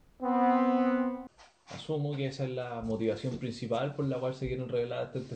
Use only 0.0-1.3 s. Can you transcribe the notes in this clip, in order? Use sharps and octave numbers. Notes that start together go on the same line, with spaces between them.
B3 C4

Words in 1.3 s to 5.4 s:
Asumo que esa es la motivación principal por la cual se quieren revelar ante este